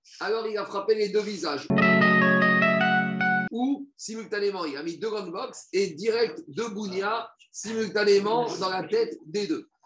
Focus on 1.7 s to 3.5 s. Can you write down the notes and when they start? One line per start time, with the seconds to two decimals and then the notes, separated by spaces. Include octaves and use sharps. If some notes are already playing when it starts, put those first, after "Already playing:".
Already playing: C#3 F#3 A3
1.78 D#5
1.82 E5
2.01 D#5
2.22 C#5
2.42 D#5
2.62 E5
2.81 F#5
3.21 F#5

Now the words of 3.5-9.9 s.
Ou simultanément, il a mis deux grandes box et direct deux bougnats simultanément dans la tête des deux.